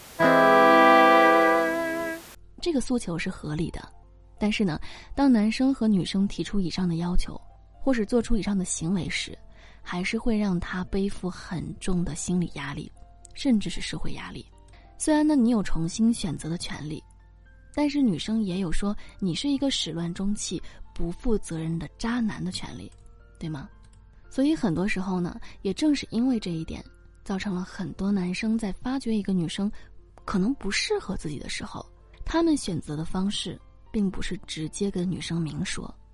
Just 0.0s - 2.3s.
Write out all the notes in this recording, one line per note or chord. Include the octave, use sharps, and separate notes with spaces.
E3 G#3 C4 E4 G4 B4